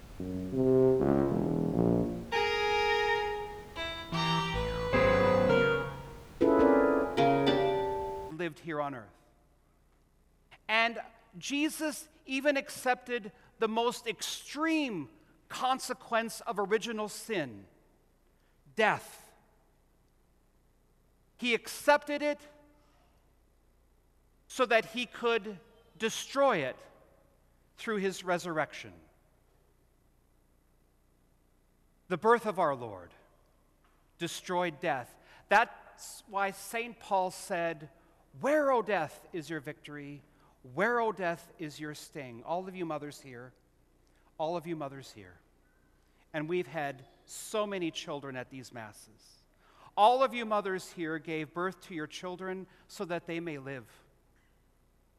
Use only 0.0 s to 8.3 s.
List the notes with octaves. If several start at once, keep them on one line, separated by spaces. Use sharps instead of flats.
F#2
C3
C#2
E1
A#1
G#4 A#4
E4
E3 G4 A#5
A1 B4
G#1 F#3 B3 G#4 C5
C#3 A#4
C#4 E4 F4 G#4 A4 B4
C4 C#4 G#4 A#4 D5
C#3 A#4
D4 G4 D5 A5